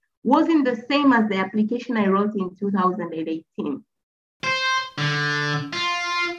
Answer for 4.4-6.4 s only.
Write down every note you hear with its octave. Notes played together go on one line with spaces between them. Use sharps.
C5
D3
F4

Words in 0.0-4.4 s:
wasn't the same as the application I wrote in 2018.